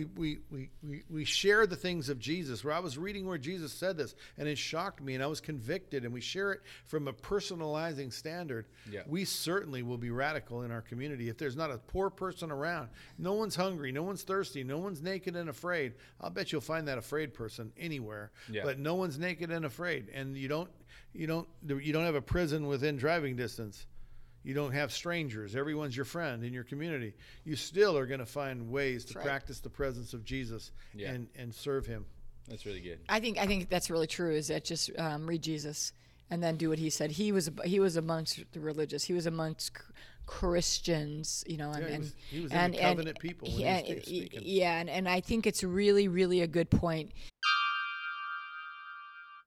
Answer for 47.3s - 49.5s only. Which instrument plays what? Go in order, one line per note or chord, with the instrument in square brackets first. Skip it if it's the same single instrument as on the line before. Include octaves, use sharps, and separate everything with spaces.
[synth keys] D6 D#6 F6 G6